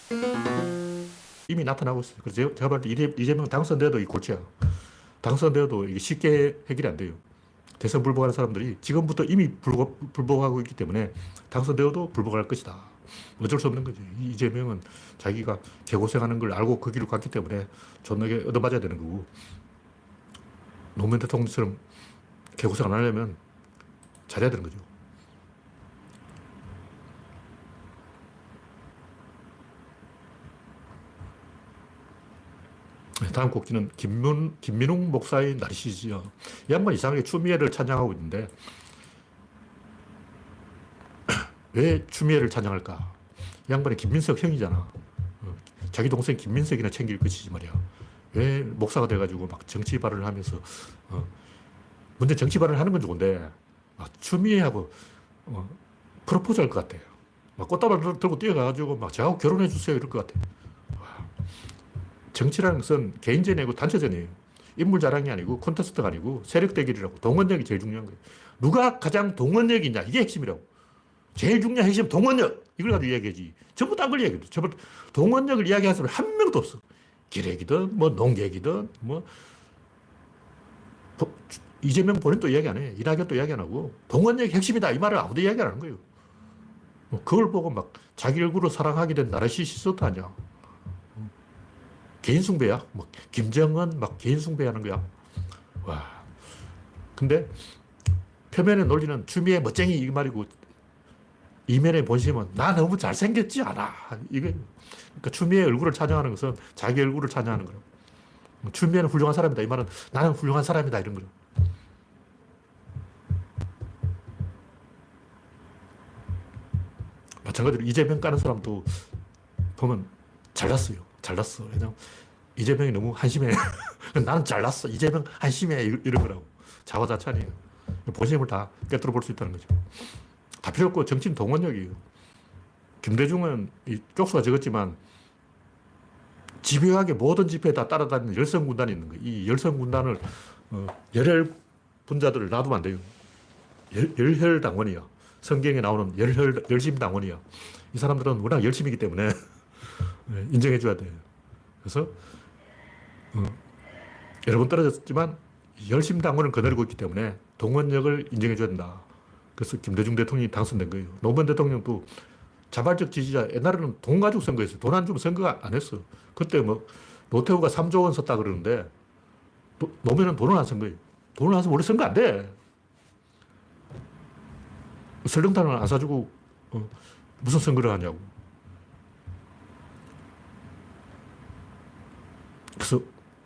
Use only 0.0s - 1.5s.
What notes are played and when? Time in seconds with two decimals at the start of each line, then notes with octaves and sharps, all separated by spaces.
0.11 A#3
0.22 B3
0.34 A#2
0.45 B2
0.57 F3